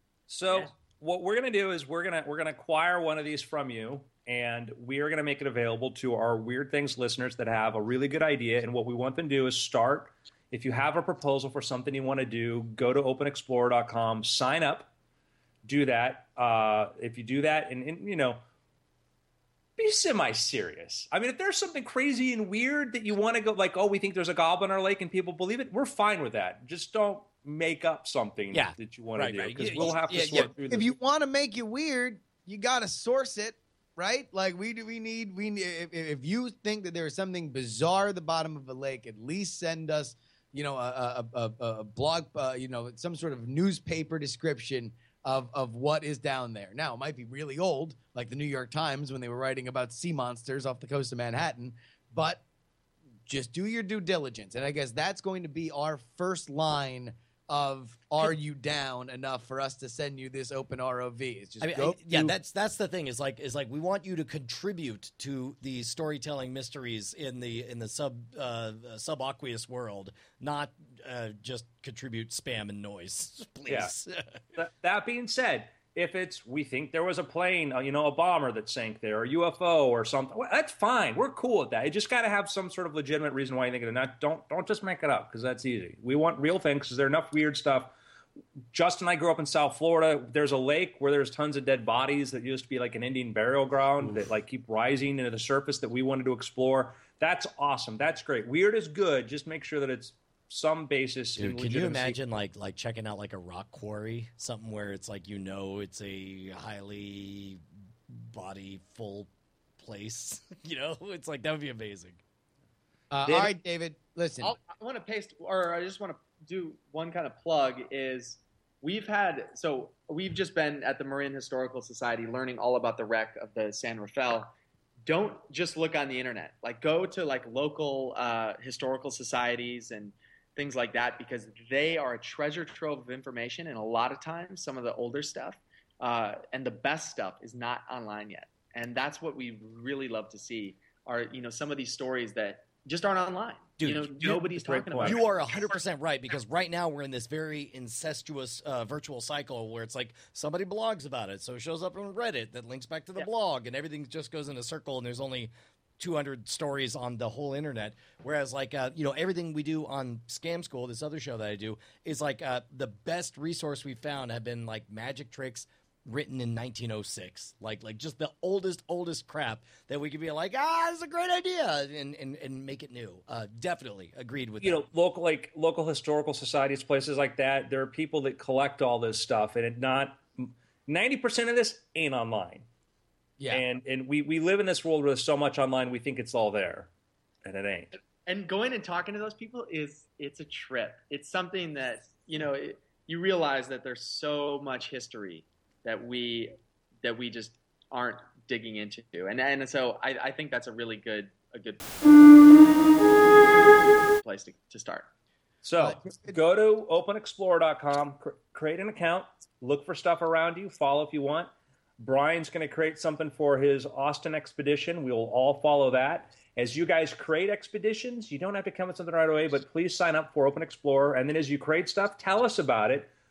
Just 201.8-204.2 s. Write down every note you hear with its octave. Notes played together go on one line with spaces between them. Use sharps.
D4
D#4
G#4